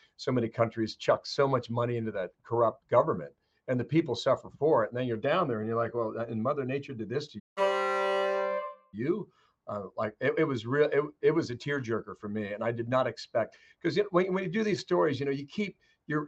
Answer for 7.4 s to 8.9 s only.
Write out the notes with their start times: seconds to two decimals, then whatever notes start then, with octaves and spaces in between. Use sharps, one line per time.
7.58 G3 C5 D5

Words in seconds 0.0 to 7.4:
so many countries chuck so much money into that corrupt government, and the people suffer for it. And then you're down there, and you're like, well, and Mother Nature did this to